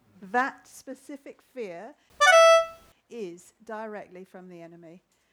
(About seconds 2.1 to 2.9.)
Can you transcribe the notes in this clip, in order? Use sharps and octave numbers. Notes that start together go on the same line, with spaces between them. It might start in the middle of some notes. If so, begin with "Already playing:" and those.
D5
F#5
E5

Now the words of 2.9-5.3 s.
is directly from the enemy.